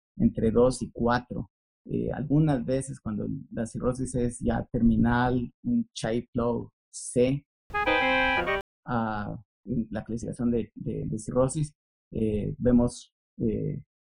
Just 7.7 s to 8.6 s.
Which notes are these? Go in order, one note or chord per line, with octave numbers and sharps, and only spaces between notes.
G#4 G#5
D#4 B4 C5 G5 G#5 B5
C4 C5
B2 F3
G3 D#5 C#6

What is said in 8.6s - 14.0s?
uh, la clasificación de, de, cirrosis, eh, vemos eh,